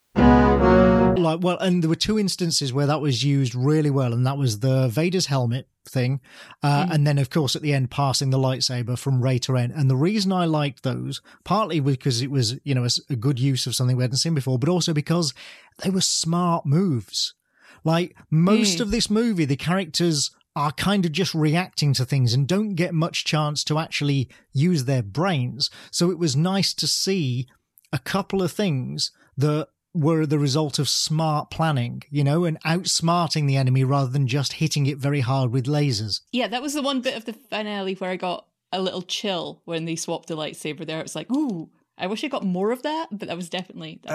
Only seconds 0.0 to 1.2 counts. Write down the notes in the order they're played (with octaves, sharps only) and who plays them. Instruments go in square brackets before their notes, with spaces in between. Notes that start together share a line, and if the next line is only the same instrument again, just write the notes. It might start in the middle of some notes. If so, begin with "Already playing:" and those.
[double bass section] C#2 B2 G#3 B3
F#3 A#3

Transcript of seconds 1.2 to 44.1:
like well and there were two instances where that was used really well and that was the vader's helmet thing uh, and then of course at the end passing the lightsaber from ray to ren. And the reason i liked those partly because it was you know a good use of something we hadn't seen before but also because they were smart moves. Like most of this movie the characters are kind of just reacting to things and don't get much chance to actually use their brains. So it was nice to see a couple of things that were the result of smart planning, you know, and outsmarting the enemy rather than just hitting it very hard with lasers. Yeah, that was the one bit of the finale where I got a little chill when they swapped the lightsaber there. It's like, ooh, I wish I got more of that, but that was definitely that